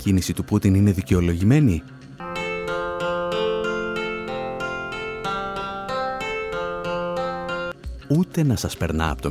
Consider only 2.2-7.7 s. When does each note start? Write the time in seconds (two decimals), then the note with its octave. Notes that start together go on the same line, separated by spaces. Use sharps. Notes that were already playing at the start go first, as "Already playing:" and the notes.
Already playing: F3 C4
2.35 A4
2.68 F3
3.00 F3
3.32 A3
3.64 F4
3.96 A4
4.28 C3
4.60 F4
4.92 A4
5.24 G3
5.56 G3
5.89 C4
6.20 A4
6.52 F3
6.84 F3
7.16 C4
7.49 F4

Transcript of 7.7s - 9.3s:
Ούτε να σας περνά από το